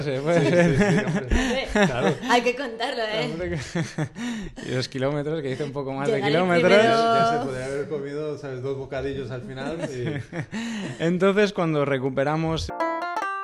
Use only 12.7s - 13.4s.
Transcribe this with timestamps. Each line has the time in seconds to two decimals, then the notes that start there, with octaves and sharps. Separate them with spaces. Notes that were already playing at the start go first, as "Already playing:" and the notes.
Already playing: F3 A#3 D4
12.80 E4
13.02 F4
13.16 A4
13.22 G4